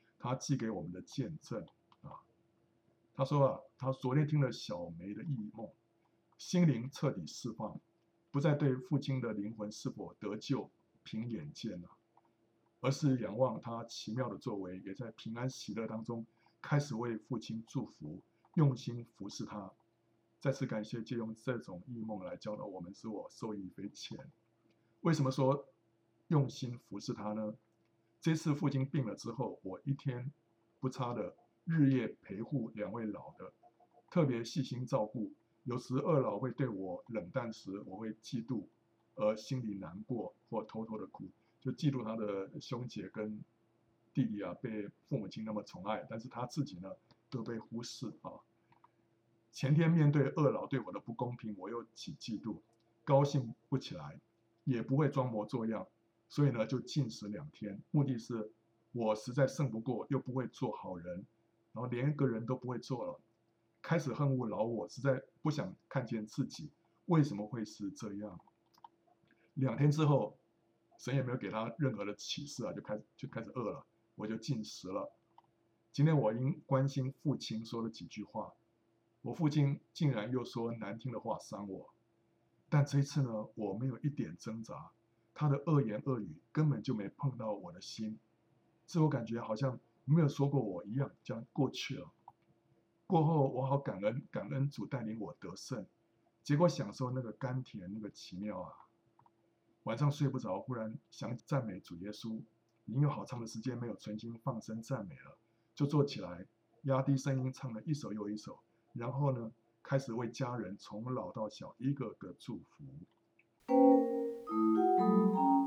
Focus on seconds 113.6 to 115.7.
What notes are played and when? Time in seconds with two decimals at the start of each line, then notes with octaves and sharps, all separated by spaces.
113.68 A#3 C#4 B4 C5 G5
113.92 A#4
114.47 A3 E4 D#6
114.75 F4 G4 F#5
114.97 F#3 G3 A3 A4 B5 D#6
115.34 C#4 G5 A#5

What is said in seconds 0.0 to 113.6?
他寄给我们的见证啊。他说啊，他昨天听了小梅的异梦，心灵彻底释放，不再对父亲的灵魂是否得救凭眼见了，而是仰望他奇妙的作为，也在平安喜乐当中开始为父亲祝福，用心服侍他。再次感谢借用这种异梦来教导我们，使我受益匪浅。为什么说用心服侍他呢？这次父亲病了之后，我一天不差的。日夜陪护两位老的，特别细心照顾。有时二老会对我冷淡时，我会嫉妒，而心里难过或偷偷的哭，就嫉妒他的兄姐跟弟弟啊，被父母亲那么宠爱，但是他自己呢，都被忽视啊。前天面对二老对我的不公平，我又起嫉妒，高兴不起来，也不会装模作样，所以呢，就禁食两天，目的是我实在胜不过，又不会做好人。然后连个人都不会做了，开始恨恶老我，实在不想看见自己为什么会是这样。两天之后，神也没有给他任何的启示啊，就开始就开始饿了，我就禁食了。今天我因关心父亲说了几句话，我父亲竟然又说难听的话伤我，但这一次呢，我没有一点挣扎，他的恶言恶语根本就没碰到我的心，自我感觉好像。没有说过我一样，这样过去了。过后我好感恩，感恩主带领我得胜，结果享受那个甘甜，那个奇妙啊！晚上睡不着，忽然想赞美主耶稣，已经有好长的时间没有存心放声赞美了，就坐起来，压低声音唱了一首又一首，然后呢，开始为家人从老到小一个个祝福。